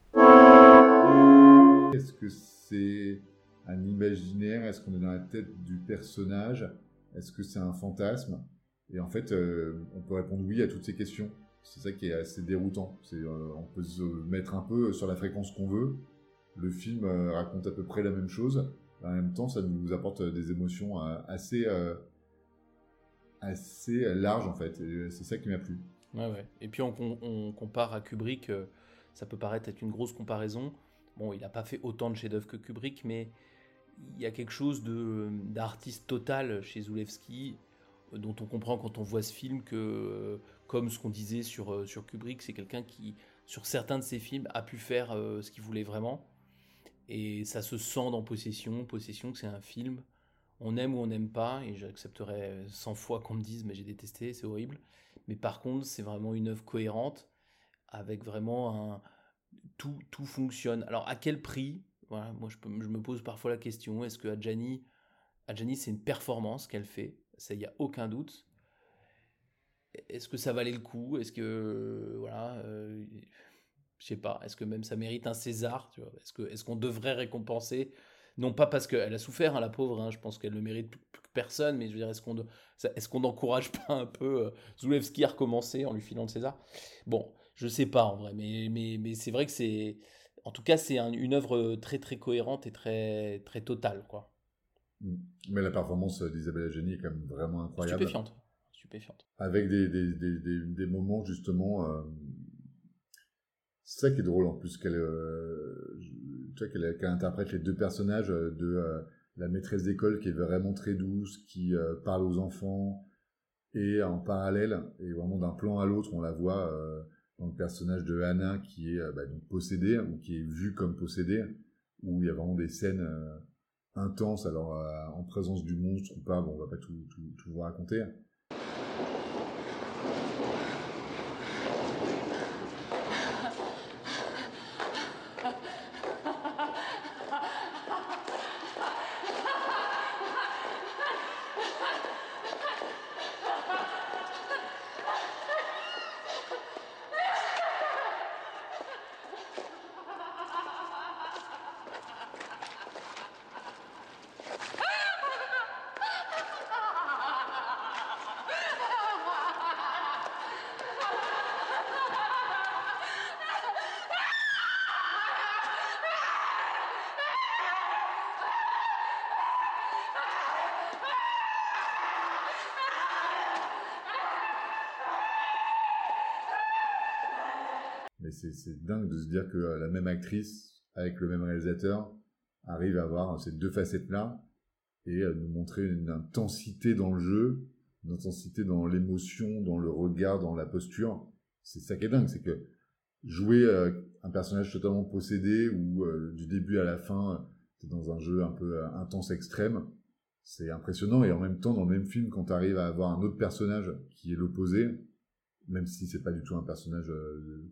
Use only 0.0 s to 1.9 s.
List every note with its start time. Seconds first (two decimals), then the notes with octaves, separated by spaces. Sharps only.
0.16 B3 C4 E4 A4 C#5
1.02 C#3 F4